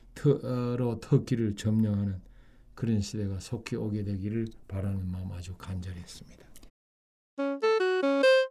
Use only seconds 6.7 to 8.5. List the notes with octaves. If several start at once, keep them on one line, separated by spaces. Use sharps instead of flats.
C#4
A4
F#4
C#4
C5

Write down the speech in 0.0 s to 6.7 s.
로 터키를 점령하는 그런 시대가 속히 오게 되기를 바라는 마음 아주 간절했습니다.